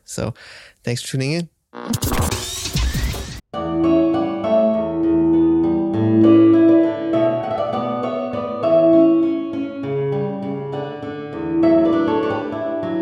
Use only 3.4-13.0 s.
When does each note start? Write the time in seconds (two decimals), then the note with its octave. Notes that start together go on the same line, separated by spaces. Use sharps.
3.54 E2 D5 F#5
3.83 C#4 C#5 E5
4.13 G3 D5 F#5
4.44 A3 C#5 E5
4.74 E2
5.03 E2
5.33 B3
5.63 G3
5.94 A2
6.23 C#4 B4 D5
6.53 E4
6.68 B4 D5
6.83 D3
7.13 B2 C#5 E5
7.43 B2 F#5
7.51 E5
7.58 D5 F#5
7.73 B3 D5 F#5
8.03 B3 C#5 E5
8.33 B3 B4 D5
8.63 E3 C#5 E5
8.93 C#4
9.23 C#4
9.53 C#4
9.83 C#3
10.12 G3
10.42 C#3
10.72 D3 D5 F#5
11.02 D3
11.33 E2
11.63 F#3 C#5 E5
11.85 B4 D5
11.93 D4
12.07 A4 C#5
12.23 D4 C#5
12.30 G4 B4
12.52 E4
12.83 F#3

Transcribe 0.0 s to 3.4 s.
So thanks for tuning in.